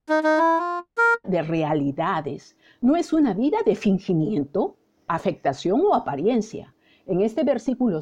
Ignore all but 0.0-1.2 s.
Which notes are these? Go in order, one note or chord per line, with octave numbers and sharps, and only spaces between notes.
D#4
D#4
E4
F4
A#4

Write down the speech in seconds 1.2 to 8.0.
de realidades, no es una vida de fingimiento, afectación o apariencia. En este versículo